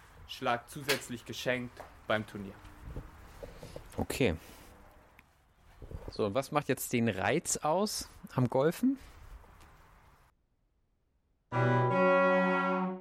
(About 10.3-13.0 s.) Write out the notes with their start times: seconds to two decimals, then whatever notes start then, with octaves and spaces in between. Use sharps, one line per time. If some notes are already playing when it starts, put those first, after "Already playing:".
11.52 B2 E3 F#3 G3 F#4 G5 B5
11.90 F#3 C#4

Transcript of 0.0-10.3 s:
Schlag zusätzlich geschenkt beim Turnier. Okay. So, und was macht jetzt den Reiz aus am Golfen?